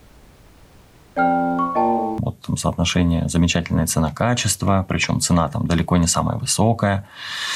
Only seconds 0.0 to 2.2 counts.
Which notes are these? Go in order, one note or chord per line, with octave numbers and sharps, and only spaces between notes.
F2 D5 G5 F6
C#6
A#2 D#5 G5 A5
A2